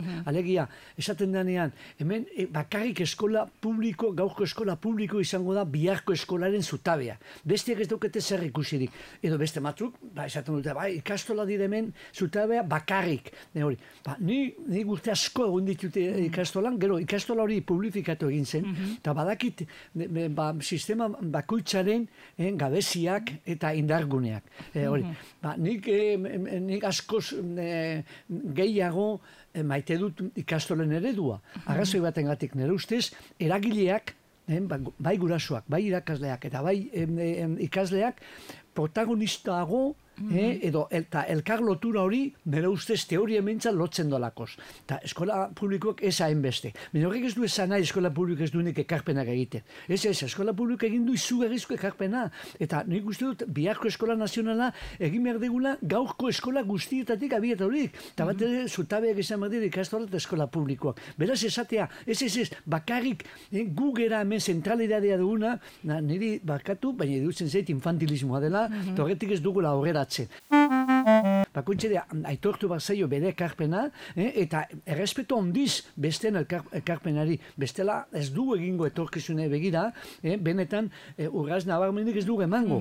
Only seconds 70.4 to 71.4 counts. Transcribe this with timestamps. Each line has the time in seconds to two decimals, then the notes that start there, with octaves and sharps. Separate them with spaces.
70.52 D4
70.70 C4
70.88 C4
71.06 A3
71.24 G3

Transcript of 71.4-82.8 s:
Bakoitze da, aitortu bat zaio bere ekarpena, eh, eta errespeto ondiz besten ekarpenari, bestela ez du egingo etorkizune begira, eh, benetan eh, urraz nabarmenik ez du emango.